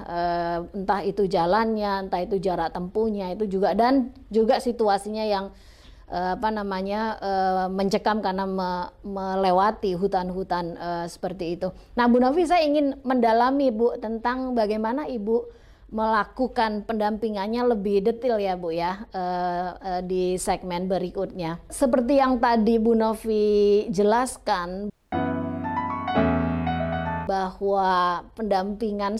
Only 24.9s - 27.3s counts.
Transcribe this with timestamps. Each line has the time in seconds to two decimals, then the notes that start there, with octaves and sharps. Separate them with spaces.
25.12 F#2 E3 B3 E4 F#5
25.64 A5
25.76 B5
25.90 C#6
26.08 F#5
26.15 E2 B2 A3 C#4 E5
26.67 F#5
26.80 E5
26.92 F#5
27.05 A5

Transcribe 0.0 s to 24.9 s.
Eh, entah itu jalannya, entah itu jarak tempuhnya itu juga dan juga situasinya yang eh, apa namanya eh, mencekam karena me- melewati hutan-hutan eh, seperti itu. Nah, Bu Novi saya ingin mendalami Bu tentang bagaimana Ibu melakukan pendampingannya lebih detail ya Bu ya eh, eh, di segmen berikutnya. Seperti yang tadi Bu Novi jelaskan